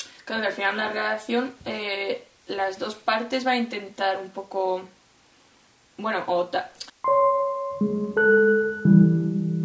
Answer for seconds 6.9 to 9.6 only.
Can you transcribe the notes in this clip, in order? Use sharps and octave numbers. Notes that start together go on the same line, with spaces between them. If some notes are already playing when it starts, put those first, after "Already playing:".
C#5 C6
G#3
A4 F#6
E3 G3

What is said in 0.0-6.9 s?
Claro que al final una relación, eh, las dos partes van a intentar un poco, bueno, o ta-